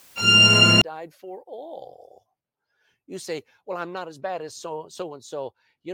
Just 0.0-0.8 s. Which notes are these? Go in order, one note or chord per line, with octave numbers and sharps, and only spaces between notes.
A2 F3 G#3 B3 F6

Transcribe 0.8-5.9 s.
died for all. You say, well, I'm not as bad as so so and so. You